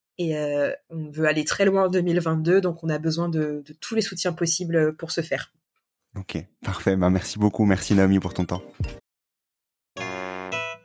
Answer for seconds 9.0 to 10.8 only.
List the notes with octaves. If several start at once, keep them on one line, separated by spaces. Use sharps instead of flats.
F#2 F4 C#5
B4 E5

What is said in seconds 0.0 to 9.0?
et euh, on veut aller très loin en 2022, donc on a besoin de, de, tous les soutiens possibles pour ce faire. Ok, parfait. Bah, merci beaucoup. Merci Naomi pour ton temps.